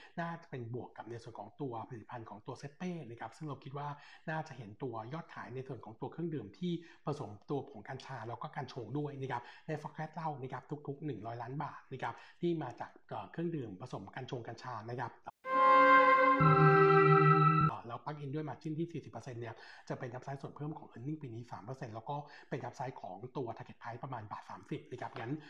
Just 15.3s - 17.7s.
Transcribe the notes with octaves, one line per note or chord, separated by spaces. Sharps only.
C#4 C5
D#3 G4 E6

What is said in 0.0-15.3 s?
น่าจะเป็นบวกกับในส่วนของตัวผลิตภัณฑ์ของตัวเซ็ปเป้นะครับซึ่งเราคิดว่าน่าจะเห็นตัวยอดขายในส่วนของตัวเครื่องดื่มที่ ผสมตัวผงกัญชาแล้วก็กัญชงด้วยนะครับใน forecast เรานะครับทุก ๆ 100 ล้านบาทนะครับที่มาจาก เครื่องดื่มผสมกัญชงกัญชานะครับ